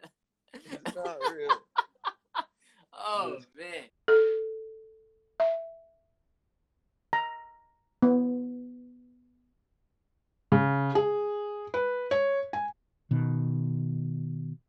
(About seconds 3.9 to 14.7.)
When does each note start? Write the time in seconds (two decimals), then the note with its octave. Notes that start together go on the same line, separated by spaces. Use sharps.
4.08 A4
5.40 E5
7.13 A#5
8.02 B3
10.52 C#3
10.95 G#4
11.74 B4
12.11 C#5
12.53 G#5
13.11 B2 D#3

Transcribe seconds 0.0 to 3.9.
It's not real. oh man.